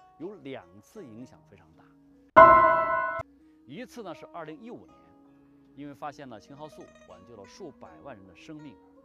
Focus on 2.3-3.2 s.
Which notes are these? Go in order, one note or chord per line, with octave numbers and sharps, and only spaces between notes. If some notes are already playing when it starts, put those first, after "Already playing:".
E5 B5 C6 E6 F#6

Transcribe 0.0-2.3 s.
有两次影响非常大。